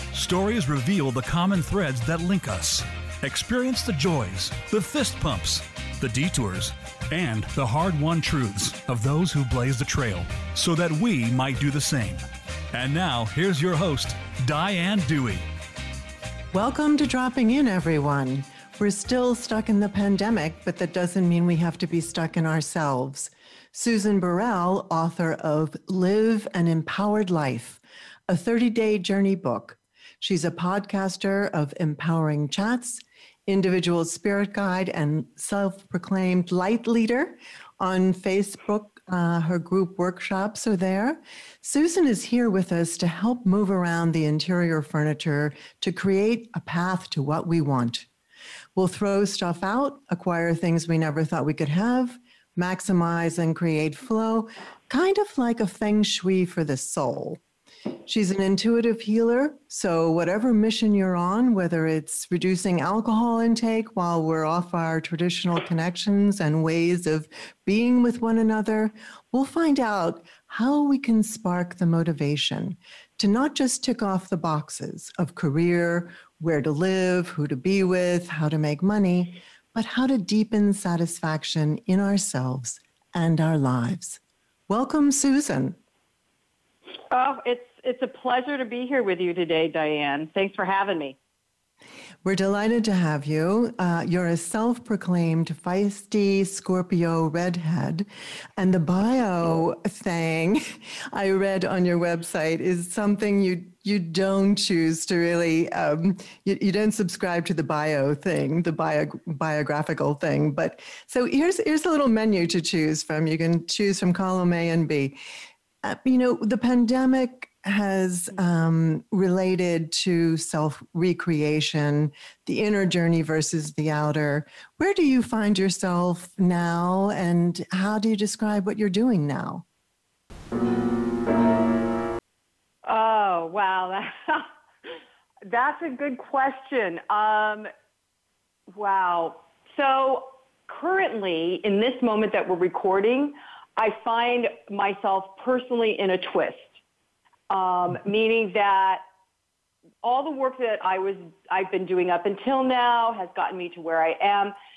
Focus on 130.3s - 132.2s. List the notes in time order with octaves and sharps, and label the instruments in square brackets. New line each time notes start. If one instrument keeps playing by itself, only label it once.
[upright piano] A#2 F#3 B3
A#2 A#3 C#4 E4